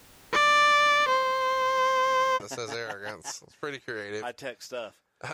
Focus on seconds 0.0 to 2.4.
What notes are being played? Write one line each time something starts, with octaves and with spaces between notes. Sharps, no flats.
D5
C5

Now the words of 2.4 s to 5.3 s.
that says arrogance. It's pretty creative. High tech stuff.